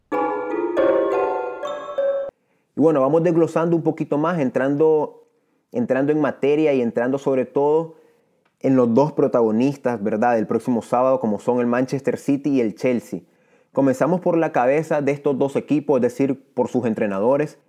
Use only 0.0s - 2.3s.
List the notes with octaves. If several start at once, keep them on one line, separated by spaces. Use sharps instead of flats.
D#4 G#4 B4 G#5 B5
E4 F4 A4
E4 G4 G#4 C5 C#5 D#5
F#4 B4 F#5 A5
D5 C#6 E6
C#5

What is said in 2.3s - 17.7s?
Y bueno, vamos desglosando un poquito más, entrando, entrando en materia y entrando sobre todo en los dos protagonistas, ¿verdad?, del próximo sábado, como son el Manchester City y el Chelsea. Comenzamos por la cabeza de estos dos equipos, es decir, por sus entrenadores.